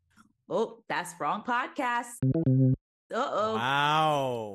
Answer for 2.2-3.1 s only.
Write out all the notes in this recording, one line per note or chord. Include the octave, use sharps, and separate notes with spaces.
C3
E3
C3